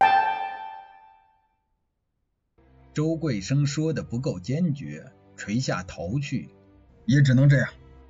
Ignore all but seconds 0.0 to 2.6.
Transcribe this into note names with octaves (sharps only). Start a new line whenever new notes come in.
G5 A5